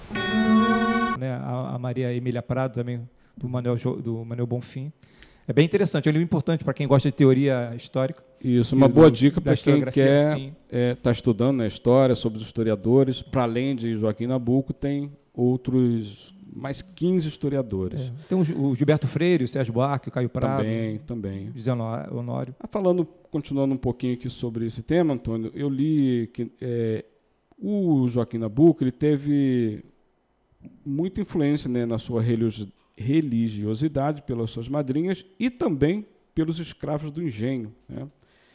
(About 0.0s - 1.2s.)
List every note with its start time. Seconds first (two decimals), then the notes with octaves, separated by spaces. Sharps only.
0.10 G#3
0.15 G3 F#4
0.31 A3
0.45 A3
0.60 A#3